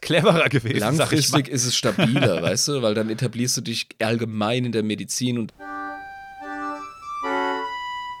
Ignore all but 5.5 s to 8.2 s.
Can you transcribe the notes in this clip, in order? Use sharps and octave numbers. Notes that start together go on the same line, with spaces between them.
D4 G4 G5
G5
D4 G4 A5
E6
D6
E6
D6
C#4 F#4 A4 B5
B5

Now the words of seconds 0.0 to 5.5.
cleverer gewesen. Langfristig ist es stabiler, weißt du, weil dann etablierst du dich allgemein in der Medizin und